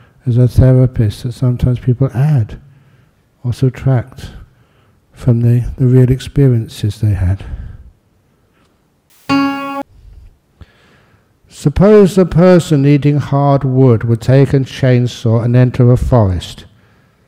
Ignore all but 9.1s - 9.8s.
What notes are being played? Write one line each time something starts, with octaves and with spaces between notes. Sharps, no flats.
C#4